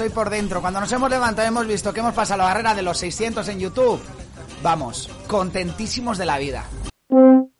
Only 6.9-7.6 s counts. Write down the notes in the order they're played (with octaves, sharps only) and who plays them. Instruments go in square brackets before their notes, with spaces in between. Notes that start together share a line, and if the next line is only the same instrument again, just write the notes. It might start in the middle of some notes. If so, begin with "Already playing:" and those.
[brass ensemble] C4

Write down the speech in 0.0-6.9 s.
hoy por dentro. Cuando nos hemos levantado hemos visto que hemos pasado la barrera de los 600 en YouTube. Vamos, contentísimos de la vida.